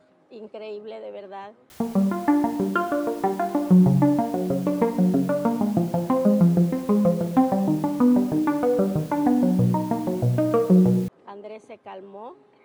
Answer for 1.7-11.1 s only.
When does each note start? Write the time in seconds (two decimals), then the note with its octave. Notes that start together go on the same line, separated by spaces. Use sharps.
1.80 A#3
1.95 G3
2.11 F4
2.28 D4
2.44 A#3
2.60 G3
2.75 F4
2.92 D4
3.07 A#3
3.24 G3
3.39 F4
3.55 D4
3.70 F#3
3.86 C#3
4.02 D4
4.18 A#3
4.34 F#3
4.50 C#3
4.67 D4
4.82 A#3
4.98 F#3
5.14 C#3
5.29 D4
5.45 A#3
5.61 G#3
5.77 F3
5.94 F3
6.10 C4
6.25 G#3
6.41 F3
6.57 F3
6.72 C4
6.89 G#3
7.05 F3
7.21 F3
7.37 C4
7.52 G3
7.67 D#3
7.84 D4
8.00 B3
8.16 G3
8.32 D#3
8.47 D4
8.63 B3
8.79 G3
8.96 D#3
9.11 D4
9.26 B3
9.43 F#3
9.59 B2
9.74 D#4
9.91 A#3
10.07 F#3
10.22 B2
10.38 D#4
10.54 A#3
10.70 F#3
10.85 B2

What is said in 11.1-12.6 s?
Andrés se calmó